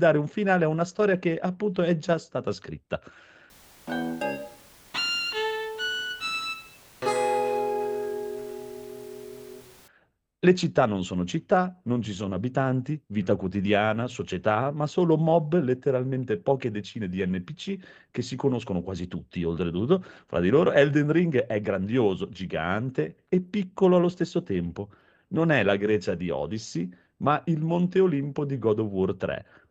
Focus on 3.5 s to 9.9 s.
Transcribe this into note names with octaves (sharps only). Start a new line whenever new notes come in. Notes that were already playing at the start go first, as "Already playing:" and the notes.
E2 B2 F#5 G5
C#2 G#4 D5
F6
A4
F#6
E6
B2 G#4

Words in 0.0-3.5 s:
dare un finale a una storia che appunto è già stata scritta.